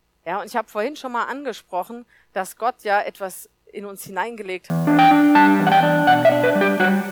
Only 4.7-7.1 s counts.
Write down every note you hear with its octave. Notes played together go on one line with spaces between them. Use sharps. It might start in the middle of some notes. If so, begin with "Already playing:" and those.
Already playing: E2
D4
G5
D4
G3 A5
E2
F#5
G5
D4
B2 F#5
E5
D4
B4
G3
G4
G3 F#4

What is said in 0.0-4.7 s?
Ja, und ich habe vorhin schon mal angesprochen, dass Gott ja etwas in uns hineingelegt